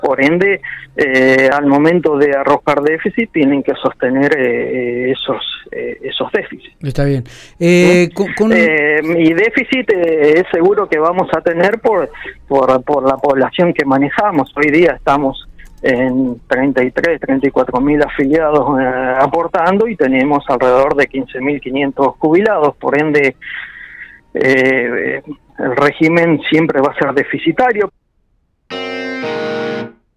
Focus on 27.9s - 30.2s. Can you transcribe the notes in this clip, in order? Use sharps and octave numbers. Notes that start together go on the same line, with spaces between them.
F#2 C4
A#2 D#3 G#3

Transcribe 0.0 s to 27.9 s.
por ende, eh, al momento de arrojar déficit, tienen que sostener eh, esos esos déficits. Está bien. y déficit es seguro que vamos a tener por, por, por la población que manejamos. Hoy día estamos en 33, 34 mil afiliados aportando y tenemos alrededor de 15 mil 500 jubilados, por ende eh, el régimen siempre va a ser deficitario,